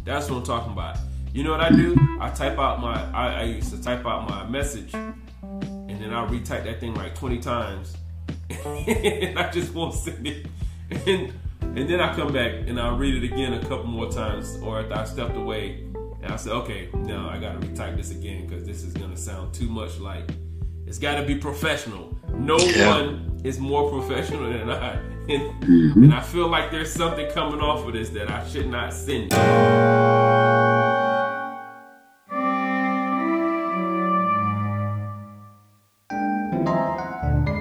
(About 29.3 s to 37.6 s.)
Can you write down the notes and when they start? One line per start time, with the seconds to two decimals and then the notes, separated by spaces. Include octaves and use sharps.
29.31 A#2 G#3 A#3 C#4 F#5 G5
32.31 G3 C4 D5
33.17 E4
33.67 F#3
34.19 G#2
36.10 G#3 A#3 D4 G5
36.52 D#3 F3 G3 B3 C4 E4
36.66 C5 D#5 E5 G#5 A#5 C6
36.98 F#5
37.22 D2 A#2 D3 D4
37.46 F2 G#3 D5 B5 C7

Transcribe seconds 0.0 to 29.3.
That's what I'm talking about. You know what I do? I type out my I, I used to type out my message and then I'll retype that thing like 20 times. And I just won't send it. And and then I come back and I'll read it again a couple more times, or if I stepped away and I said, okay, now I gotta retype this again because this is gonna sound too much like it's got to be professional. No yeah. one is more professional than I. And, mm-hmm. and, I feel like there's something coming off of this that I should not send